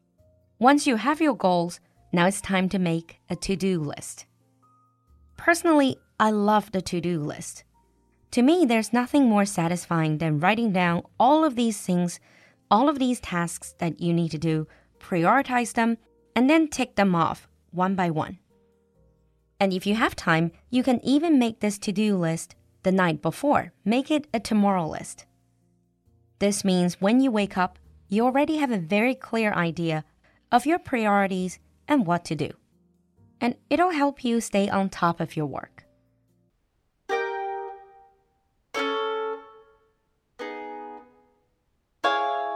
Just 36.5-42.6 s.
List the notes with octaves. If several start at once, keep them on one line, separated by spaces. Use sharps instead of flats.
G4 A#4 D#5 G5
C#4 E4 A4 C#5
B3 D#4 G#4
E4 G#4 C#5 F5